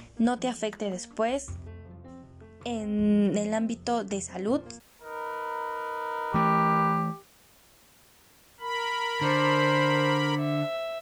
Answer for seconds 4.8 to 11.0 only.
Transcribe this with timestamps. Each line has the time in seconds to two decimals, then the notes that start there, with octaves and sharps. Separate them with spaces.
5.02 D#4 A#4 B4
6.34 E3 A3 G4
8.60 A#4 B5
9.21 D3 C5
10.39 E5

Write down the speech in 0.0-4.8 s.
no te afecte después en el ámbito de salud